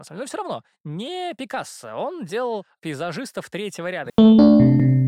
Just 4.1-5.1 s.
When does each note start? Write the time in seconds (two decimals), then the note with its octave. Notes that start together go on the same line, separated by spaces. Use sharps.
4.18 A3
4.39 D4
4.60 C3
4.80 C3